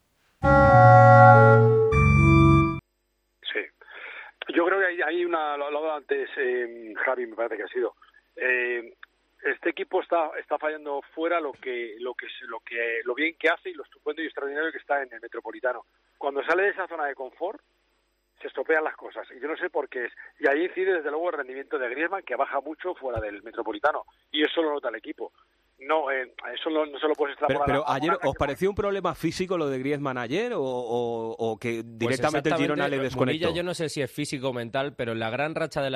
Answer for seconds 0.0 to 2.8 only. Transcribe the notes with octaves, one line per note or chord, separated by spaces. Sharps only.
G1 C#2 C#4 D4 G5
A#2 F#5
A4
F#1 C#2 F#2 D6
E4